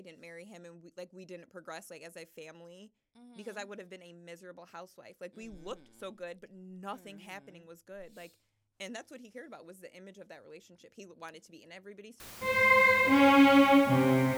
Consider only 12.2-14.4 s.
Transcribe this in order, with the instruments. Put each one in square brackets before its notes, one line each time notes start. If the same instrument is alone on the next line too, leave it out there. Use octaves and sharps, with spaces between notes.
[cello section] C5
C#4
C3